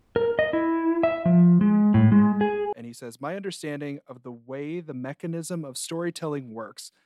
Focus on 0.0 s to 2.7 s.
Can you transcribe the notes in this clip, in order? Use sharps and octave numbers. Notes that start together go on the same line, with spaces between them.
A#4
D#5
E4
E5
F3
G#3
A2
G#3
G#4